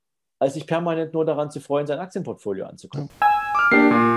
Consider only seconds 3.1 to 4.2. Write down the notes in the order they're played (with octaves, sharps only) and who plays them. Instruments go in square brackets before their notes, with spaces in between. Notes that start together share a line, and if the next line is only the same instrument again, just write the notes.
[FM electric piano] G#5 E6
[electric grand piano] D6 F6
[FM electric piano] A#3 [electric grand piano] D4 G4 C7
[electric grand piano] A#2